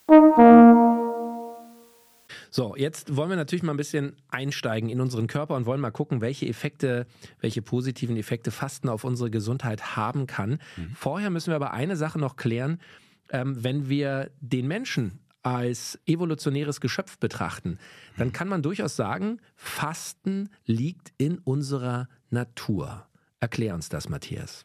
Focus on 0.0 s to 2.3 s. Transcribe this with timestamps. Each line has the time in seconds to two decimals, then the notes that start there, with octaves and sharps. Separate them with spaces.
0.10 D#4
0.38 A#3